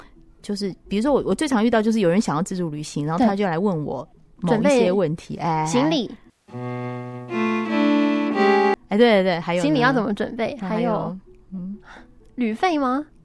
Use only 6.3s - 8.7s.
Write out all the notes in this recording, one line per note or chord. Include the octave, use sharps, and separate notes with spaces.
B2
A3 F4
A3 D4 E4
G#3 C#4 G4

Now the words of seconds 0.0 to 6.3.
就是比如说我，我最常遇到就是有人想要自助旅行，然后他就来问我某一些问题，哎，行李。